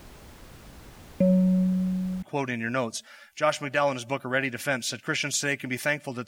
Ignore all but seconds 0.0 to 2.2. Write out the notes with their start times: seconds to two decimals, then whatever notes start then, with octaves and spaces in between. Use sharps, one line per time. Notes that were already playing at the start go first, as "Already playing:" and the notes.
1.20 F#3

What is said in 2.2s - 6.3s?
quote in your notes. Josh McDowell in his book A Ready Defense said Christians today can be thankful that